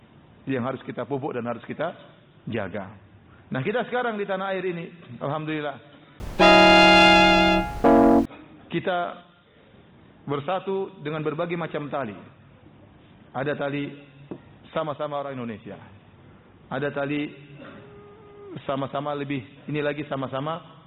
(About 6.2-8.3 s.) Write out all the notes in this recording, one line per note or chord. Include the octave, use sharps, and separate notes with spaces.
F#3 E4 D#5 F5 G#5
A#3 C#4 E4